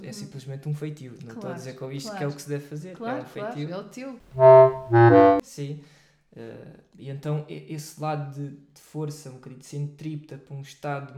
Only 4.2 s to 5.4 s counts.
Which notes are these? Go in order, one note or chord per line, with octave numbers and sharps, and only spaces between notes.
C3
A#2
G2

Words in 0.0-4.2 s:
é simplesmente um feitio. Não claro, estou a dizer com isto claro. que é o que se deve fazer, claro, é um feitio. Claro, é o teu.